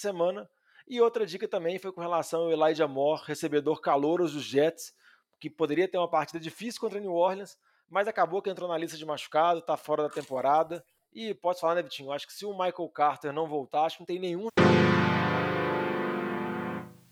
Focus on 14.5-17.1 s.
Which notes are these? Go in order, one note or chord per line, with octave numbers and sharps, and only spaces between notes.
G2 B2 D3 F3 G#3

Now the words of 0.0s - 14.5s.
semana. E outra dica também foi com relação ao Elijah Moore, recebedor calouros dos Jets, que poderia ter uma partida difícil contra New Orleans, mas acabou que entrou na lista de machucado, está fora da temporada E pode falar, né, Vitinho? Acho que se o Michael Carter não voltar, acho que não tem nenhum